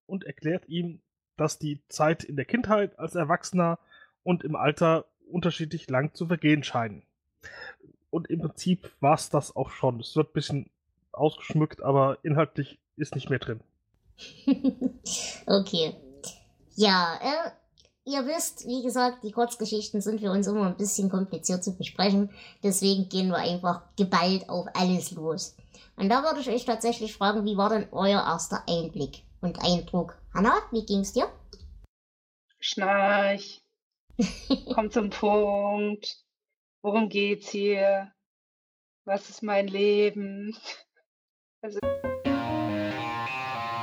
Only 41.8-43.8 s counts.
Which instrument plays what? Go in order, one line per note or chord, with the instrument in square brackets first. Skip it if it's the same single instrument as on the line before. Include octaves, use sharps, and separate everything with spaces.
[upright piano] C#5
C5
[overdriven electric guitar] A#2 [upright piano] C#4
[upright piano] D#4
[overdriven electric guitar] G#2
C3
A#2
C3
A#2